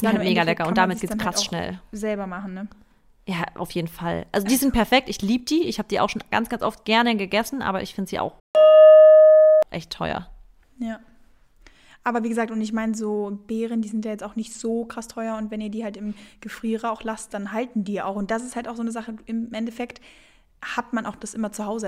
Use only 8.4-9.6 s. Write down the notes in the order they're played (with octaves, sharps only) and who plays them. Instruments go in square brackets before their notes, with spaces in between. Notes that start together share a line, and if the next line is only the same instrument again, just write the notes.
[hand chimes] D#5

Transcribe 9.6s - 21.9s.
echt teuer. Ja. Aber wie gesagt, und ich meine, so Beeren, die sind ja jetzt auch nicht so krass teuer. Und wenn ihr die halt im Gefrierer auch lasst, dann halten die auch. Und das ist halt auch so eine Sache, im Endeffekt hat man auch das immer zu Hause.